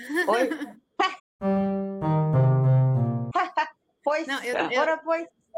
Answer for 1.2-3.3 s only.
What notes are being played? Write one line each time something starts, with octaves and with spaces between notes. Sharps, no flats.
G3
D#3
C3
C3
A#2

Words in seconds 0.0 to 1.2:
Oi?